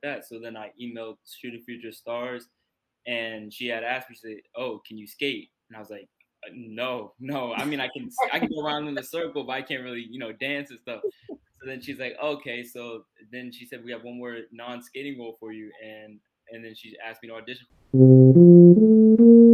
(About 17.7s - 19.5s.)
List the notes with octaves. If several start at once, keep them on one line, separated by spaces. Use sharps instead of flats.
C3
F3
A3
A#3